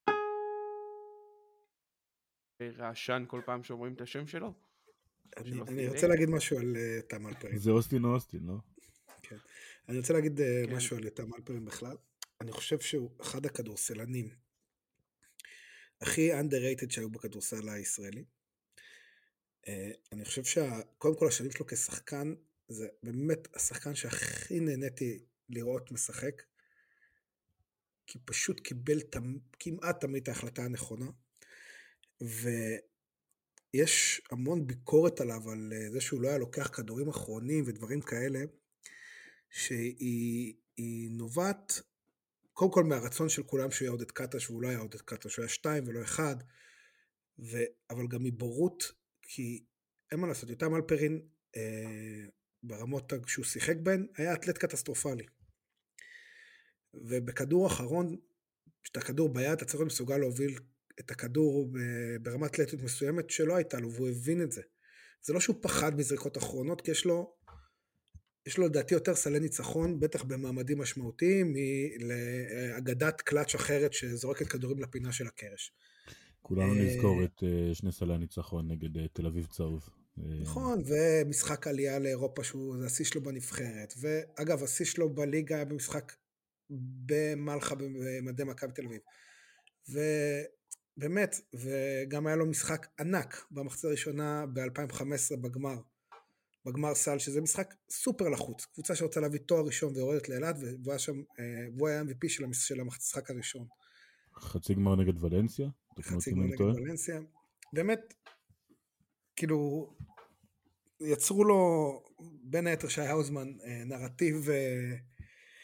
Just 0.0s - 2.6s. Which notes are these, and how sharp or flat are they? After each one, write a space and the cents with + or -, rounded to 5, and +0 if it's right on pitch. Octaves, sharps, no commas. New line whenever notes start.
G#4 +10